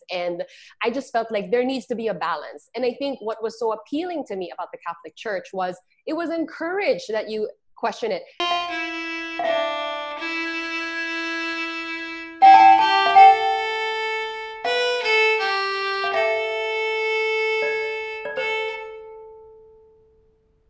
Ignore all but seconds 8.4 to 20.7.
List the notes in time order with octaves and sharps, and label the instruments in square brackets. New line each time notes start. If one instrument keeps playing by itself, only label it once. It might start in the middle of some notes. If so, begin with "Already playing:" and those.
Already playing: [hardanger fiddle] F4
[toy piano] F5
[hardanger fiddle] E4
[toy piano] F5
[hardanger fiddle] D4 [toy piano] E5
[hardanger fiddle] E4
[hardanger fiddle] E4 [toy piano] G5
[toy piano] A5
G5
[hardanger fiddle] G4 [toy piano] A5
[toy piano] F5
[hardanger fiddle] A4 [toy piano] G5
[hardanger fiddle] B4 [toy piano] F5
[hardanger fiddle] A4
G4
[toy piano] F5
[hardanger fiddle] A4 [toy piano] E5
[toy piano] D5
D5
[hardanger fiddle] A4 [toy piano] C5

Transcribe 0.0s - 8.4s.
And I just felt like there needs to be a balance. And I think what was so appealing to me about the Catholic Church was it was encouraged that you question it.